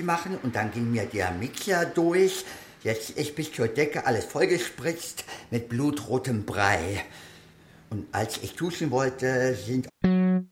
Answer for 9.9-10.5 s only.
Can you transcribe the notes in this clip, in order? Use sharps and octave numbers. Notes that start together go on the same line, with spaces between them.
F#3